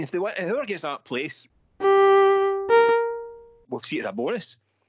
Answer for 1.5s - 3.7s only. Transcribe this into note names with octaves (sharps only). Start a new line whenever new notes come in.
G4
A#4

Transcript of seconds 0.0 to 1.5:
if they whoever gets that place